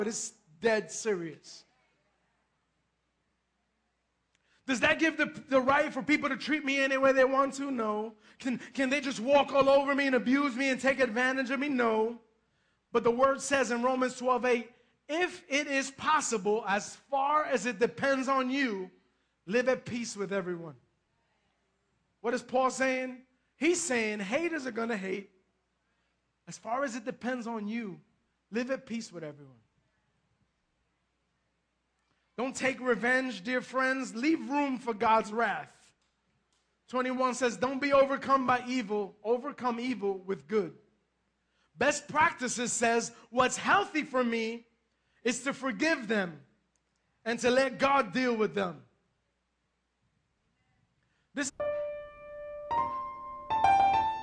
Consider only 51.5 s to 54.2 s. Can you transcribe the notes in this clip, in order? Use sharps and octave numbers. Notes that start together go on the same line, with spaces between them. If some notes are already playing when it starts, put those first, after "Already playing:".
D5
A#5
C6
A5
G5
G5
A5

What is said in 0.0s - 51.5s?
but it's dead serious. Does that give the, the right for people to treat me any way they want to? No. Can, can they just walk all over me and abuse me and take advantage of me? No. But the word says in Romans 12 8, if it is possible, as far as it depends on you, live at peace with everyone. What is Paul saying? He's saying haters are going to hate. As far as it depends on you, live at peace with everyone. Don't take revenge, dear friends. Leave room for God's wrath. 21 says, Don't be overcome by evil, overcome evil with good. Best practices says, What's healthy for me is to forgive them and to let God deal with them. This